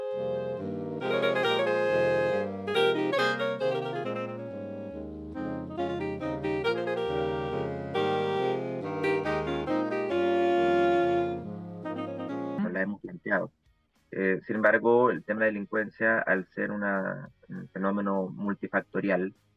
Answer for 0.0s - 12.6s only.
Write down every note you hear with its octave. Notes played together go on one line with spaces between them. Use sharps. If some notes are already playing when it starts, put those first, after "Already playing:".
Already playing: G#4 C5
F2 C3 G3 A#3
G2 D#3 A#3
C3 F3 G#3 G4 A#4
A#4 C#5
A#4 C#5
G#4 C5
A#2 F3 G#3 G4 A#4
C#5
G#4 C5
F2 C3 D#3 G#3
G2 G3 A#3
G#4
C3 F3 G#3 G4 A#4
D#4 G4
C#5
C3 G3 A#3 G#4 C5
A#4 C#5
C3 D#3 A#3 G#4 C5
G4 A#4
G4 A#4
F4 G#4
A#2 G#3 C4
C4
C4
C#4
G#2 G3 A#3
D#2 D#3 G#3
F2 C#3 G#3 C4 D#4
D#4
F2 C#3 G#3 C#4 F4
F4
D#4 G4
D#2 C#3 G3 C4 D#4
D#4 G4
A#2 F3 A#3 G4 A#4
G#4 C5
G#4 C5
G4 A#4
D#2 C#3 G3 A#3
F2 C#3 G#3
G#2 D#3 G3 A#3 G4 A#4
C3 F3 G#3
G2 D#3 A#3
D#4 G4
D#2 D#3 G#3 D#4 G4
C#4 F4
A#2 G#3 C4 D#4
D#4 G4
G2 G3 A#3 C#4 F4
F2 D#3 G3 A#3
F2 C#3 F3 A#3
G#2 F3 G#3
G#2 F3 A#3 C4 D#4
C4 D#4
C#4
C4 D#4
A#2 F3 G#3 C#4